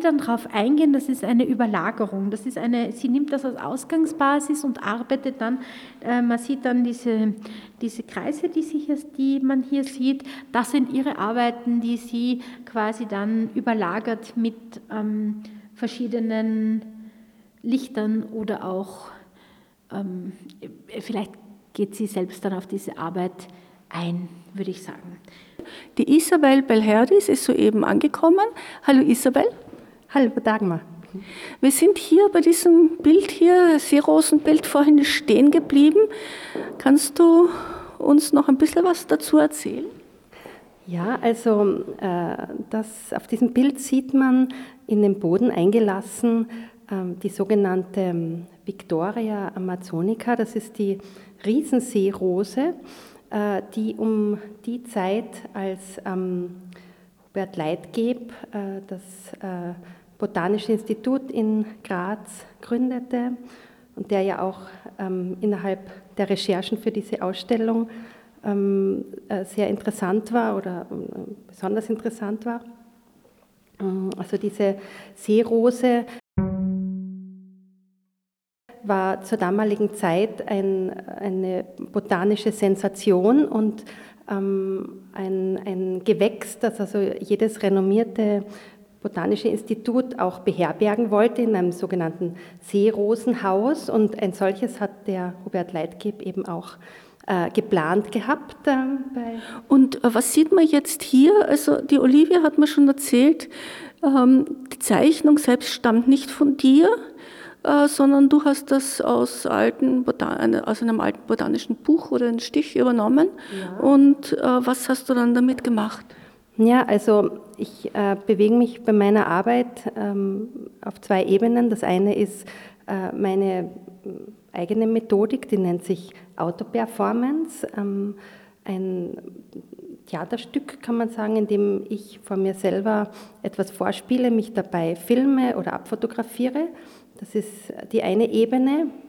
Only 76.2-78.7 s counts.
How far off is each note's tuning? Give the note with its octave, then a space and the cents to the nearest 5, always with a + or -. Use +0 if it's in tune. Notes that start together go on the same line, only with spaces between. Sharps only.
F#3 +35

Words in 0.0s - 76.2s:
dann darauf eingehen, das ist eine Überlagerung. Das ist eine, sie nimmt das als Ausgangsbasis und arbeitet dann, äh, man sieht dann diese, diese Kreise, die, sich, die man hier sieht, das sind ihre Arbeiten, die sie quasi dann überlagert mit ähm, verschiedenen Lichtern oder auch, ähm, vielleicht geht sie selbst dann auf diese Arbeit ein, würde ich sagen. Die Isabel Belherdis ist soeben angekommen. Hallo Isabel. Hallo Dagmar. Wir sind hier bei diesem Bild hier, Seerosenbild, vorhin stehen geblieben. Kannst du uns noch ein bisschen was dazu erzählen? Ja, also äh, das, auf diesem Bild sieht man in den Boden eingelassen äh, die sogenannte ähm, Victoria Amazonica. Das ist die Riesenseerose, äh, die um die Zeit, als ähm, Hubert Leitgeb äh, das äh, Botanische Institut in Graz gründete und der ja auch ähm, innerhalb der Recherchen für diese Ausstellung sehr interessant war oder äh, besonders interessant war. Ähm, also diese Seerose